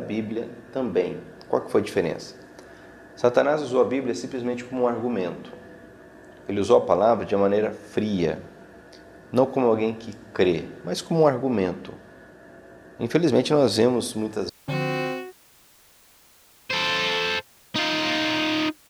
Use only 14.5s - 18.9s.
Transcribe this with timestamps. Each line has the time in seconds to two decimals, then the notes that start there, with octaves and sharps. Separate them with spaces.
14.68 D3 F3 C4 F#4
16.71 A4 C5
17.76 D#4 F4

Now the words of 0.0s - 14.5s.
a Bíblia também. Qual que foi a diferença? Satanás usou a Bíblia simplesmente como um argumento. Ele usou a palavra de uma maneira fria, não como alguém que crê, mas como um argumento. Infelizmente, nós vemos muitas